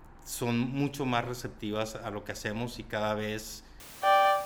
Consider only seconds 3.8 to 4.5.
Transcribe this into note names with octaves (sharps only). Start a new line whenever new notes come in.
D5 G5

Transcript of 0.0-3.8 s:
son mucho más receptivas a lo que hacemos y cada vez